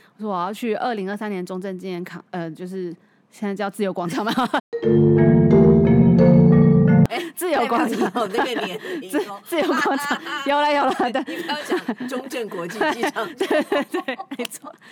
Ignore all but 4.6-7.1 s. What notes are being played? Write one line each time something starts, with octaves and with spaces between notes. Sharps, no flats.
A#4
G2 D3 A3 F4 A4
E2 E3 G3 A#3
E2 E3 A3 G4 A#4
F2 C3 F3 A#3
F2 D3 F3 A#3 A4 C5
A#2 G3 A#3
D3 F3 A3